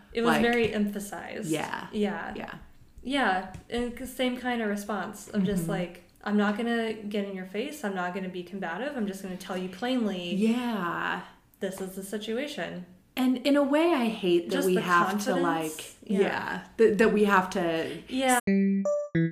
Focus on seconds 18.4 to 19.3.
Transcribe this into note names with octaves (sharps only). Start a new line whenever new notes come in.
G3
D5
E3